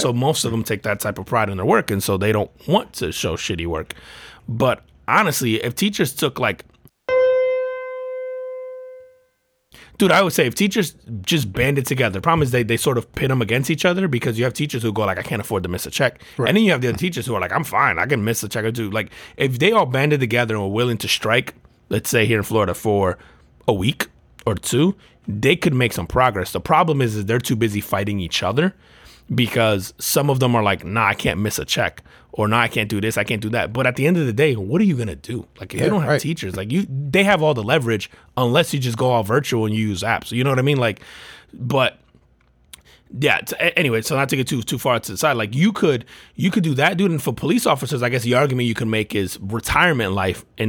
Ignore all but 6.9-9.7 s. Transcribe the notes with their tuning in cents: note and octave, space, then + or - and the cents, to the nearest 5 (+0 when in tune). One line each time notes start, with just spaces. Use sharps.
C5 -35